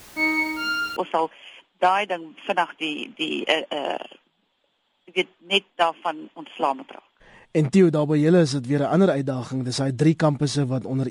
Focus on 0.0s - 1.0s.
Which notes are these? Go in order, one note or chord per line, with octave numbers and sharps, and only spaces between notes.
D#4 C#7
F6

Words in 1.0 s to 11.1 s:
ons sal daai ding vinnig die die uh uh weet net daarvan ontslae moet raak. En Theo daar by julle is dit weer 'n ander uitdaging. Dis daai drie kampusse wat onder